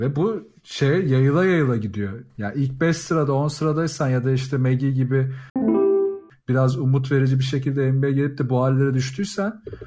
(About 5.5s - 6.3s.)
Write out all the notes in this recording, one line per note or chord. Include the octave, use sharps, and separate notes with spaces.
C4
A3
E4
G4